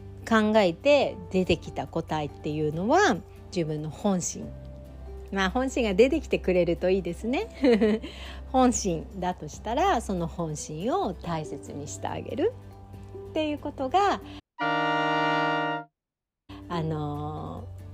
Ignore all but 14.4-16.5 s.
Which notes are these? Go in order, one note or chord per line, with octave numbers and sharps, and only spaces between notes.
D#3 D4 F5 A#5